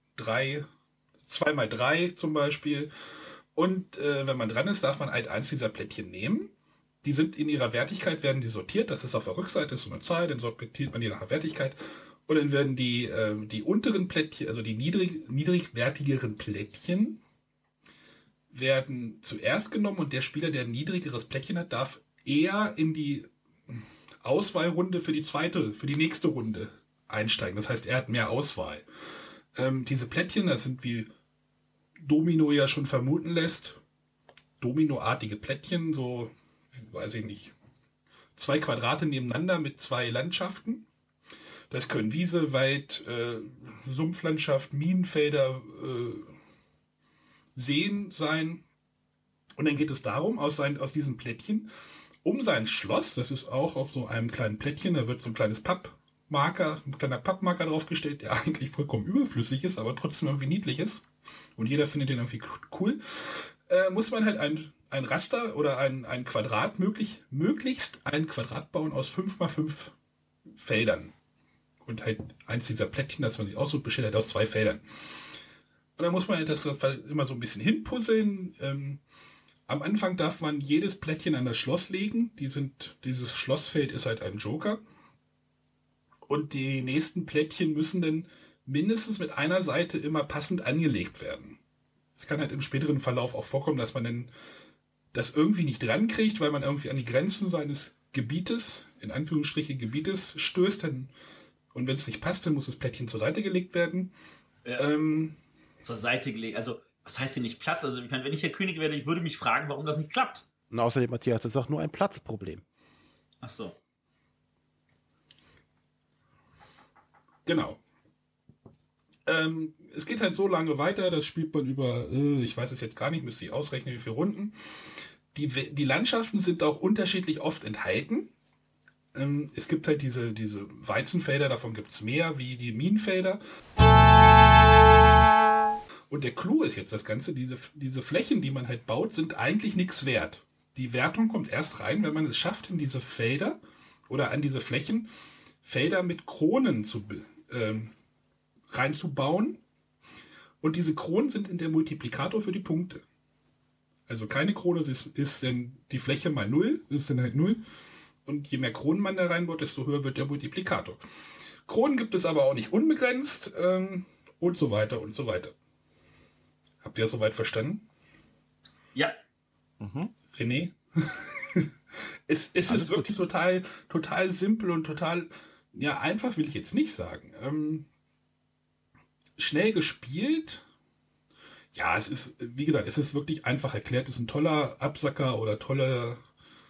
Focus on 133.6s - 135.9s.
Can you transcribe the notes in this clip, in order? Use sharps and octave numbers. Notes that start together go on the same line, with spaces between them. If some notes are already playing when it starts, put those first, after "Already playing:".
D2 B2 F3 A3 A4 G#5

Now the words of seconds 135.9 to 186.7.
Und der Clou ist jetzt das Ganze, diese, diese Flächen, die man halt baut, sind eigentlich nichts wert. Die Wertung kommt erst rein, wenn man es schafft, in diese Felder oder an diese Flächen Felder mit Kronen zu, ähm, reinzubauen. Und diese Kronen sind in der Multiplikator für die Punkte. Also keine Krone ist, ist denn die Fläche mal null, ist dann halt null. Und je mehr Kronen man da reinbaut, desto höher wird der Multiplikator. Kronen gibt es aber auch nicht unbegrenzt ähm, und so weiter und so weiter. Habt ihr soweit verstanden? Ja. Mhm. René? es, es ist wirklich gut. total, total simpel und total, ja, einfach will ich jetzt nicht sagen. Ähm, schnell gespielt. Ja, es ist, wie gesagt, es ist wirklich einfach erklärt. Es ist ein toller Absacker oder toller